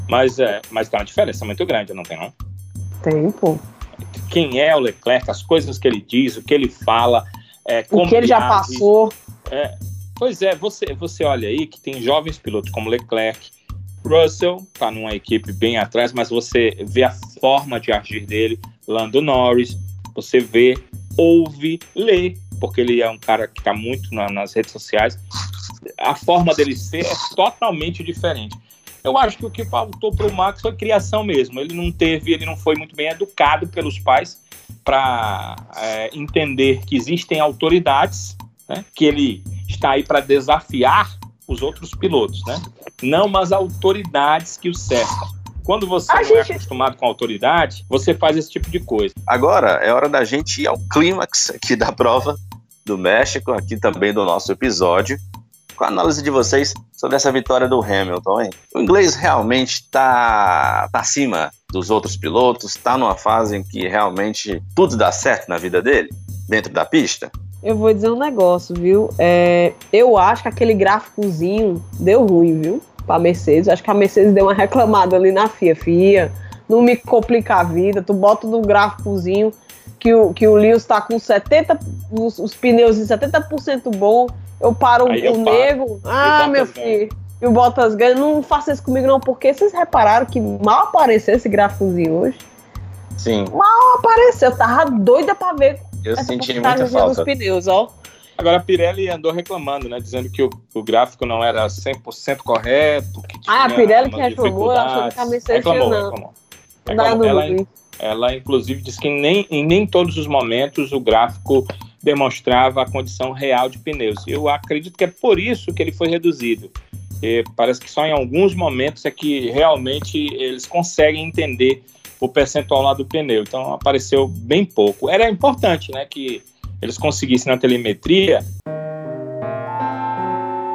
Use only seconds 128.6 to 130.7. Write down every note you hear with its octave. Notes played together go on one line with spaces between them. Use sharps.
D#3 D#5
C3
A#2 E5
A5
C4
A5
F#3 A5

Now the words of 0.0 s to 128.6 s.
Mas é, mas tá uma diferença muito grande, não tem não? Tem, pô. Quem é o Leclerc, as coisas que ele diz, o que ele fala, é, o que ele já passou. É, pois é, você, você olha aí que tem jovens pilotos como Leclerc, Russell tá numa equipe bem atrás, mas você vê a forma de agir dele, Lando Norris, você vê, ouve, lê, porque ele é um cara que está muito na, nas redes sociais. A forma dele ser é totalmente diferente. Eu acho que o que faltou para o Max foi criação mesmo. Ele não teve, ele não foi muito bem educado pelos pais para é, entender que existem autoridades, né, que ele está aí para desafiar os outros pilotos, né? Não as autoridades que o cercam. Quando você a não é gente... é acostumado com autoridade, você faz esse tipo de coisa. Agora é hora da gente ir ao clímax aqui da prova do México, aqui também do nosso episódio, com a análise de vocês sobre essa vitória do Hamilton. Hein? O inglês realmente está tá acima dos outros pilotos, está numa fase em que realmente tudo dá certo na vida dele, dentro da pista. Eu vou dizer um negócio, viu? É, eu acho que aquele gráficozinho deu ruim, viu? para a Mercedes. Acho que a Mercedes deu uma reclamada ali na FIA. FIA, não me complica a vida. Tu bota no gráficozinho que o, que o Lewis está com 70, os, os pneus em 70% bom. Eu paro Aí o nego. Ah, meu filho. E o Bottas ganha. Não faça isso comigo, não, porque vocês repararam que mal apareceu esse gráficozinho hoje. Sim. Mal apareceu. Eu tava doida pra ver. Eu senti muita falta. Dos pneus, ó. Agora a Pirelli andou reclamando, né? Dizendo que o, o gráfico não era 100% correto. ah, a Pirelli que reclamou, ela achou que a Mercedes reclamou, não. reclamou. reclamou. Ela, ela, inclusive, disse que nem, em nem todos os momentos o gráfico demonstrava a condição real de pneus. Eu acredito que é por isso que ele foi reduzido. E parece que só em alguns momentos é que realmente eles conseguem entender o percentual lá do pneu. Então apareceu bem pouco. Era importante, né, que eles conseguissem na telemetria